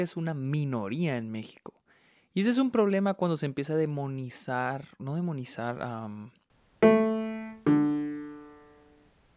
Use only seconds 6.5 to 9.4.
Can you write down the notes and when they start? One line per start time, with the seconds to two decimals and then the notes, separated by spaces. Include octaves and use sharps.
6.83 A3
7.66 D3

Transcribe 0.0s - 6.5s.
es una minoría en México. Y ese es un problema cuando se empieza a demonizar, no demonizar,